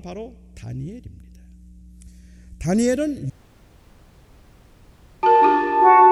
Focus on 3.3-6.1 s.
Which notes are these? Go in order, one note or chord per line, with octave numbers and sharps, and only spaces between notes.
F#4 A#4 A5
D4 F4 G4
F#4